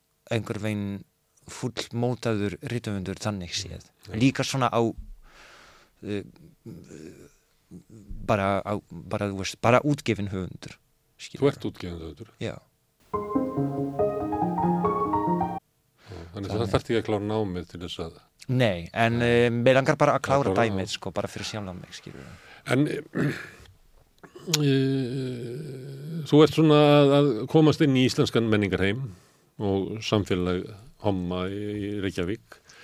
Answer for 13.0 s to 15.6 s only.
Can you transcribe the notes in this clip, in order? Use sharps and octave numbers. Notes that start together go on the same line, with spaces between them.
G#3 C6
C4
C#3
C#3
G#3 D#5
D#4 D#5
G#5
F3 G5
A#5
F3 G#5
G#3 C#6
D#4
A#5
F3
G5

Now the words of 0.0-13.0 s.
einhver veginn fullmótaður rittöfundur þannig séð líka svona á uh, bara, á, bara, veist, bara útgefin höfundur Þú ert útgefandi þetta. Já.